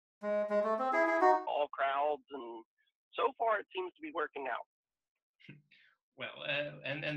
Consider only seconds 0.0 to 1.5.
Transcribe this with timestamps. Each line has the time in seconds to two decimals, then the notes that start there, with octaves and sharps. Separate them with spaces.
0.22 G#3
0.50 G#3
0.64 A3
0.79 C4
0.93 E4 G#4
1.07 E4 G#4
1.21 D#4 F#4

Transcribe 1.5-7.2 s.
all crowds, and so far it seems to be working out. Well, uh, and and